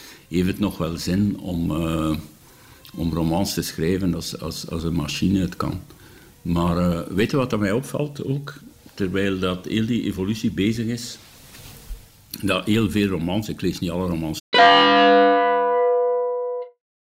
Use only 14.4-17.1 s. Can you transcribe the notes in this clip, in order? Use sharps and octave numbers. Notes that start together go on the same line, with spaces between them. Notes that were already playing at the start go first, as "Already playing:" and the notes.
B4 F5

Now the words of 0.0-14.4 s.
heeft het nog wel zin om, uh, om romans te schrijven als, als, als een machine het kan. Maar uh, weet je wat er mij opvalt ook? Terwijl dat heel die evolutie bezig is, dat heel veel romans, ik lees niet alle romans